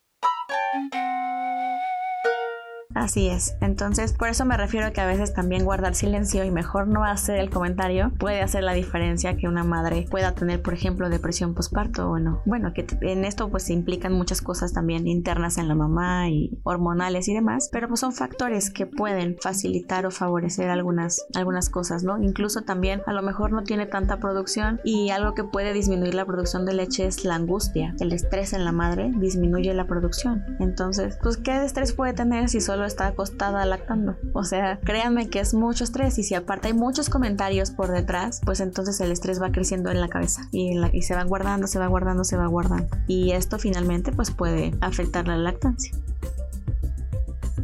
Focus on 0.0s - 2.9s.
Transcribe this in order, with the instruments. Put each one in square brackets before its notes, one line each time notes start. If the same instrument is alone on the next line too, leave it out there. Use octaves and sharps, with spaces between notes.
[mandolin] A#5 B5 E6
C#5 G5 A5
[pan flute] C#4
[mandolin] C4 [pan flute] F#5
[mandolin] A#4 F5 F#6